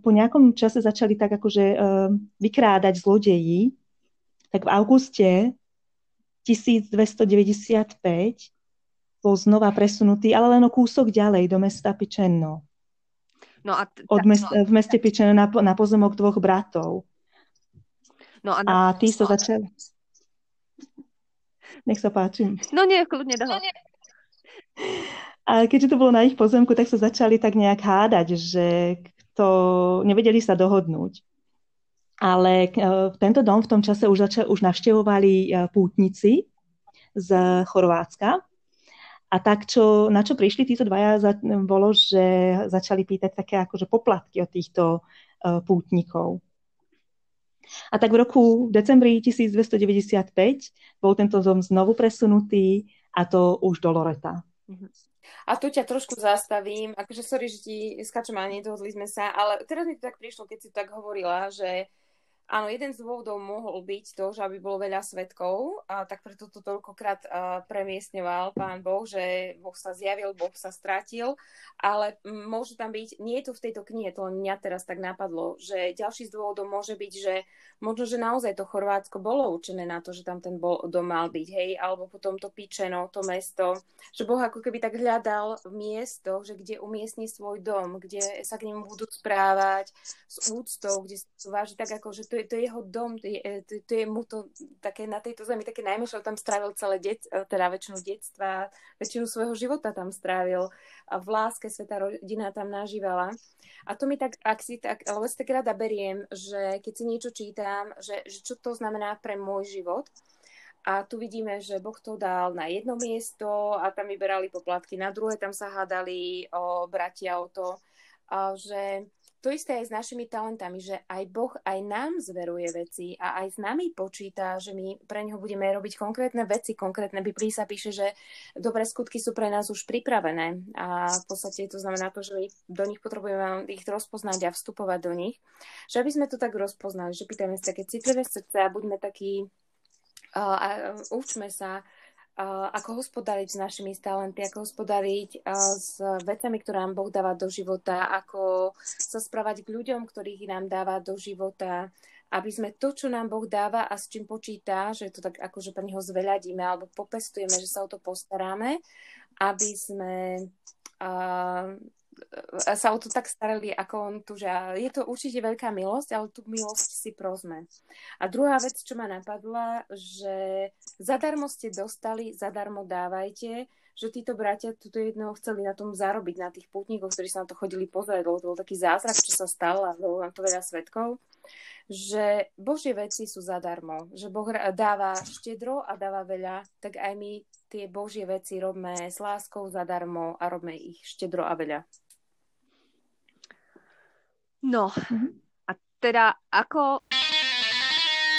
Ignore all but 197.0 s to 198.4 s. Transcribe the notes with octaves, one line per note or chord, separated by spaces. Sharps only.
C4
D#4
D#4
C4
B3
A3
B3
C4
D#4
E4
D#4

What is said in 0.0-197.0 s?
po nejakom čase začali tak akože vykrádať zlodeji, tak v auguste 1295 bol znova presunutý, ale len o kúsok ďalej do mesta Pičenno. No a t- Od mest- no, v meste Pičenno na, na pozemok dvoch bratov. No a, na... a tí sa začali... Nech sa páči. No nie, kľudne doho. A keďže to bolo na ich pozemku, tak sa začali tak nejak hádať, že to nevedeli sa dohodnúť ale e, tento dom v tom čase už, začal, už navštevovali e, pútnici z Chorvátska. A tak, čo, na čo prišli títo dvaja, bolo, že začali pýtať také akože poplatky od týchto uh, pútnikov. A tak v roku v decembri 1295 bol tento dom znovu presunutý a to už do Loreta. Mhm. A tu ťa trošku zastavím, akože sorry, že ti skáčem a nedohodli sme sa, ale teraz mi to tak prišlo, keď si tak hovorila, že Áno, jeden z dôvodov mohol byť to, že aby bolo veľa svetkov, a tak preto to toľkokrát premiestňoval pán Boh, že Boh sa zjavil, Boh sa stratil, ale môže tam byť, nie je tu v tejto knihe, to mňa teraz tak napadlo, že ďalší z dôvodov môže byť, že možno, že naozaj to Chorvátsko bolo určené na to, že tam ten bol, dom mal byť, hej, alebo potom to Pičeno, to mesto, že Boh ako keby tak hľadal miesto, že kde umiestni svoj dom, kde sa k nemu budú správať s úctou, kde sa váži tak ako, že to to je jeho dom, to je, to, to je mu to také na tejto zemi také najmilšie, tam strávil celé det, teda väčšinu detstva, väčšinu svojho života tam strávil a v láske sveta rodina tam nažívala. A to mi tak, ak si tak, lebo si tak rada beriem, že keď si niečo čítam, že, že čo to znamená pre môj život, a tu vidíme, že Boh to dal na jedno miesto a tam vyberali poplatky, na druhé tam sa hádali o bratia o to, a že to isté aj s našimi talentami, že aj Boh aj nám zveruje veci a aj s nami počíta, že my pre neho budeme robiť konkrétne veci. Konkrétne Biblii sa píše, že dobré skutky sú pre nás už pripravené a v podstate to znamená to, že my do nich potrebujeme ich rozpoznať a vstupovať do nich. Že aby sme to tak rozpoznali, že pýtajme sa také citlivé srdce a buďme takí, uh, a učme sa ako hospodariť s našimi talenty, ako hospodariť s vecami, ktoré nám Boh dáva do života, ako sa správať k ľuďom, ktorých nám dáva do života, aby sme to, čo nám Boh dáva a s čím počíta, že to tak akože pre neho zveľadíme alebo popestujeme, že sa o to postaráme, aby sme sa o to tak starali, ako on tu, že je to určite veľká milosť, ale tú milosť si prosme. A druhá vec, čo ma napadla, že zadarmo ste dostali, zadarmo dávajte, že títo bratia tuto jedného chceli na tom zarobiť, na tých putníkov, ktorí sa na to chodili pozrieť, lebo to bol taký zázrak, čo sa stalo a bolo na to veľa svetkov, že Božie veci sú zadarmo, že Boh dáva štedro a dáva veľa, tak aj my tie Božie veci robme s láskou zadarmo a robme ich štedro a veľa. No, mm-hmm. a teda ako